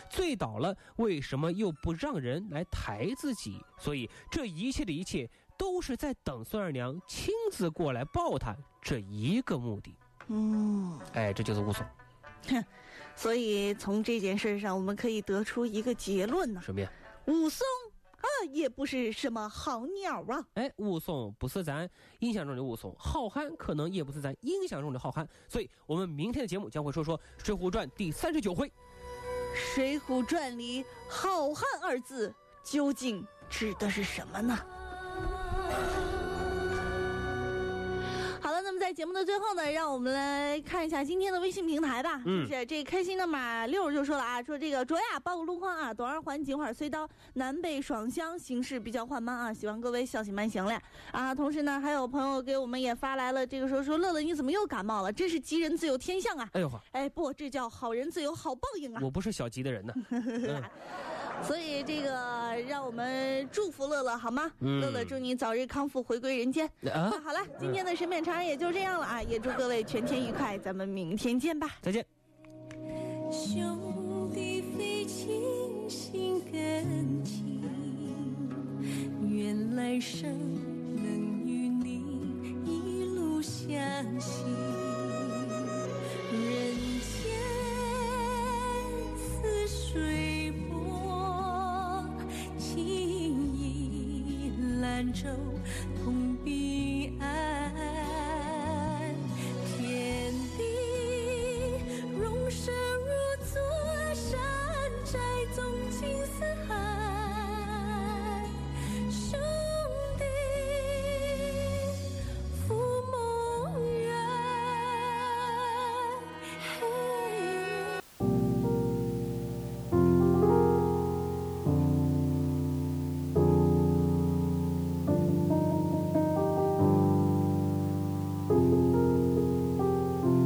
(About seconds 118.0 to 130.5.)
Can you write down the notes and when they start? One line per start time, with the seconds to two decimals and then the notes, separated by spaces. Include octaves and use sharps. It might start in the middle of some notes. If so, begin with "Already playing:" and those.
118.20 C2 A#2 F3 G4
118.63 A#4
119.92 F2 C3 F3 F4
120.20 G4
120.34 G4
120.42 G#4
120.49 A#4
120.78 A#4
121.64 F2 D3 F3
123.35 F2 D3 F3 G#4
125.07 G2 D3 F3 D4
125.28 D4
125.50 D#4
125.72 D#4
125.93 D#4
126.15 D#4
126.36 G4
126.57 G4
126.79 G2 D3 F3
128.50 F2 C3 F3 G#4
128.72 G#4
128.93 A#4
129.15 A#4
129.37 G#4
129.79 G4
130.23 C3 F3 F4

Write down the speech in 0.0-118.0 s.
醉倒了，为什么又不让人来抬自己？所以这一切的一切，都是在等孙二娘亲自过来抱他这一个目的。嗯，哎，这就是武松，所以从这件事上，我们可以得出一个结论呢：什么呀？武松啊，也不是什么好鸟啊。哎，武松不是咱印象中的武松，好汉可能也不是咱印象中的好汉，所以我们明天的节目将会说说《水浒传》第三十九回。《水浒传》里“好汉”二字究竟指的是什么呢？节目的最后呢，让我们来看一下今天的微信平台吧。嗯就是这开心的马六就说了啊，说这个卓雅报个路况啊，东二环锦花隧道南北双向行驶比较缓慢啊，希望各位小心慢行嘞啊。同时呢，还有朋友给我们也发来了这个说说乐乐你怎么又感冒了？真是吉人自有天相啊！哎呦呵，哎不，这叫好人自有好报应啊。我 不是小吉的人呢。嗯所以这个让我们祝福乐乐好吗？嗯乐乐祝你早日康复，回归人间。好了，今天的审美长也就这样了啊，也祝各位全天愉快，咱们明天见吧。再见。兄弟非亲，心更亲。愿来生能与你一路相行。人